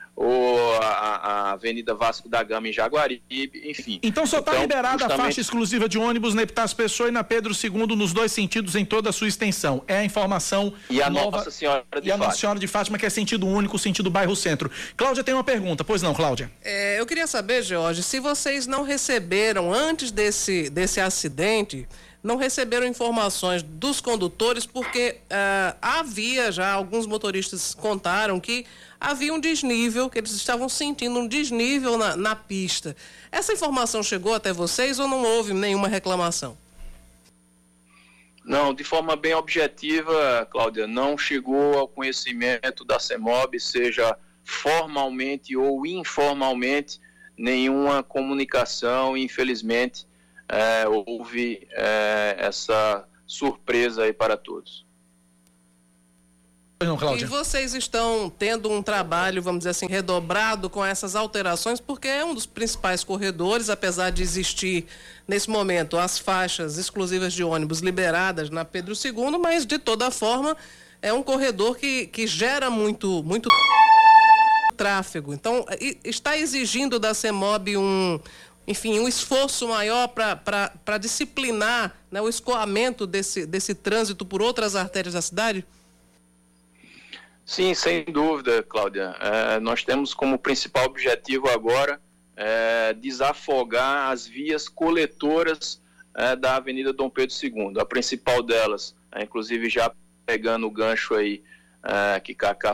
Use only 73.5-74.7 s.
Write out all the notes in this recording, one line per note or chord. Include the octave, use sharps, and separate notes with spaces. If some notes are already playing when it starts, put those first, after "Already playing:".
Already playing: C#6
A5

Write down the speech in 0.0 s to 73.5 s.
ou a, a, Avenida Vasco da Gama em Jaguaribe, enfim. Então só está então, liberada justamente... a faixa exclusiva de ônibus na Epitácio Pessoa e na Pedro II nos dois sentidos em toda a sua extensão. É a informação E a nova... Nossa Senhora de E a Nossa Senhora de Fátima que é sentido único, sentido bairro centro. Cláudia tem uma pergunta, pois não, Cláudia? É, eu queria saber, Jorge, se vocês não receberam antes desse, desse acidente não receberam informações dos condutores porque uh, havia já alguns motoristas contaram que havia um desnível, que eles estavam sentindo um desnível na, na pista. Essa informação chegou até vocês ou não houve nenhuma reclamação? Não, de forma bem objetiva, Cláudia, não chegou ao conhecimento da CEMOB, seja formalmente ou informalmente, nenhuma comunicação, infelizmente, é, houve é, essa surpresa aí para todos. Não, e vocês estão tendo um trabalho, vamos dizer assim, redobrado com essas alterações, porque é um dos principais corredores, apesar de existir nesse momento as faixas exclusivas de ônibus liberadas na Pedro II, mas de toda forma é um corredor que, que gera muito, muito